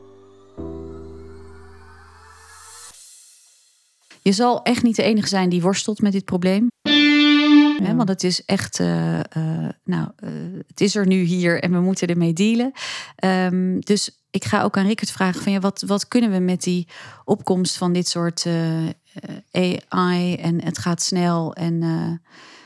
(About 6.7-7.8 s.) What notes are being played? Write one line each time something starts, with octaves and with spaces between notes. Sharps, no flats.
D4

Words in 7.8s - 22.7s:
Hè? Want het is echt, eh, eh, nou, eh, het is er nu hier en we moeten ermee dealen. Ehm, dus ik ga ook aan Rickert vragen van ja, wat, wat kunnen we met die opkomst van dit soort AI en het gaat snel en